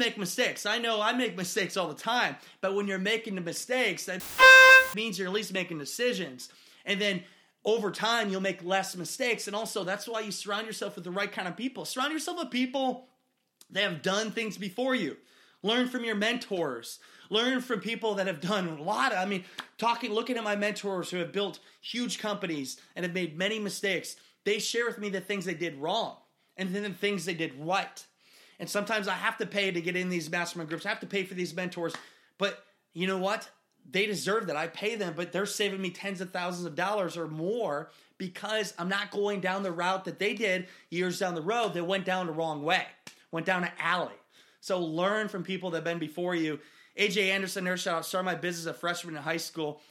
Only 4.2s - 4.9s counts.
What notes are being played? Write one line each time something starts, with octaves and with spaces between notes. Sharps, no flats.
C5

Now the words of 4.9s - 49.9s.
means you're at least making decisions. And then over time you'll make less mistakes and also that's why you surround yourself with the right kind of people surround yourself with people that have done things before you learn from your mentors learn from people that have done a lot of, i mean talking looking at my mentors who have built huge companies and have made many mistakes they share with me the things they did wrong and then the things they did right and sometimes i have to pay to get in these mastermind groups i have to pay for these mentors but you know what they deserve that. I pay them, but they're saving me tens of thousands of dollars or more because I'm not going down the route that they did years down the road They went down the wrong way, went down an alley. So learn from people that have been before you. AJ Anderson, nurse shout out, started my business a freshman in high school.